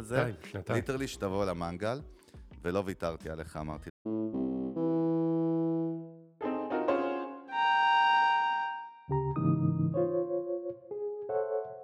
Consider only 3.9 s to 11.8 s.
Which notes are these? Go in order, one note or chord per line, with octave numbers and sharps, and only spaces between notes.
A2
C2
E3
C4 D#4 G#4 A4
C4 D#4 F4 F#4 A#4
C#4 F4 G#4 C5 C#5 F#5
G5 A#5
D2 C#3 G4 A#5
G#2 C#3 E3 A#3 D#4 D#6
F4 C5 C#5
G#4
A4 C5 C#5 E5 F#5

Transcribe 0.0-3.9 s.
על זה. שנתיים, שנתיים. ליטרלי שתבוא למנגל, ולא ויתרתי עליך, אמרתי